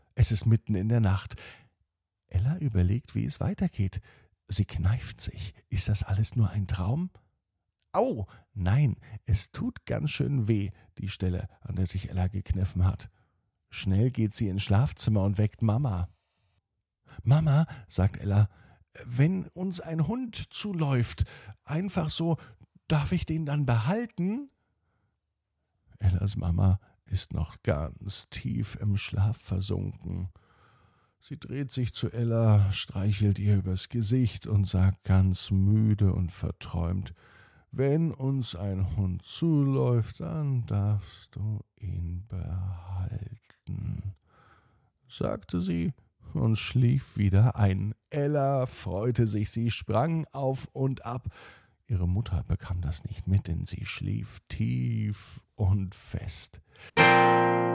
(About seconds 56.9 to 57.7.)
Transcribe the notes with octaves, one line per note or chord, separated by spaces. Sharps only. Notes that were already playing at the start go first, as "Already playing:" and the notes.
A#2 F3 C4 A#4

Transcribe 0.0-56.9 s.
Es ist mitten in der Nacht. Ella überlegt, wie es weitergeht. Sie kneift sich. Ist das alles nur ein Traum? Au! Nein, es tut ganz schön weh, die Stelle, an der sich Ella gekniffen hat. Schnell geht sie ins Schlafzimmer und weckt Mama. Mama, sagt Ella, wenn uns ein Hund zuläuft, einfach so, darf ich den dann behalten? Ellas Mama ist noch ganz tief im Schlaf versunken. Sie dreht sich zu Ella, streichelt ihr übers Gesicht und sagt ganz müde und verträumt Wenn uns ein Hund zuläuft, dann darfst du ihn behalten, sagte sie und schlief wieder ein. Ella freute sich, sie sprang auf und ab. Ihre Mutter bekam das nicht mit, denn sie schlief tief und fest.